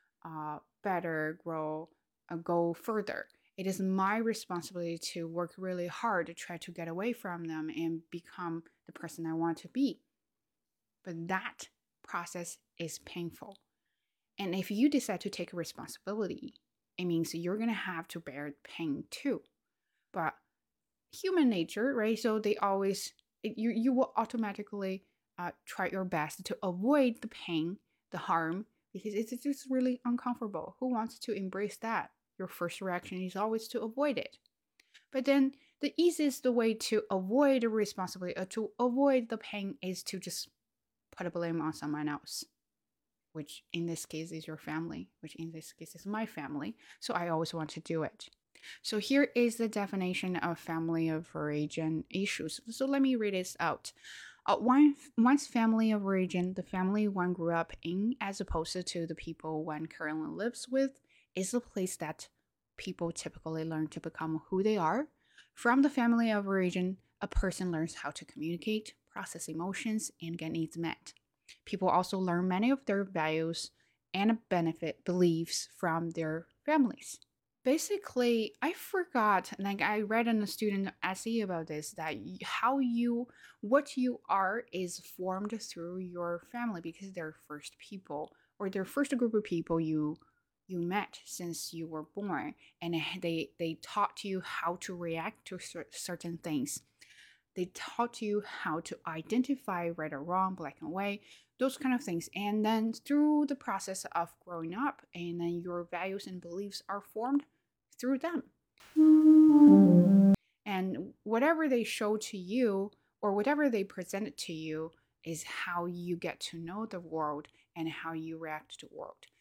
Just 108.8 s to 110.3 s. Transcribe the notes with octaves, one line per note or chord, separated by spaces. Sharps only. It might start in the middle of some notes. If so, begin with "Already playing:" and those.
D#4
D#4
D4
G3
F3
G3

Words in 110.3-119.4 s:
And whatever they show to you or whatever they present to you is how you get to know the world and how you react to the world,